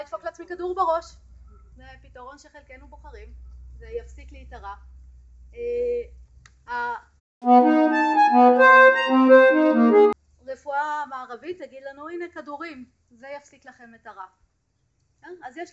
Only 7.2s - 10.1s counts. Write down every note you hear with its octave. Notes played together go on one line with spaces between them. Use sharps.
B3
D#4
A5
G#5
B3
C5
A#5
C4
C5
D#4
A#3
G#4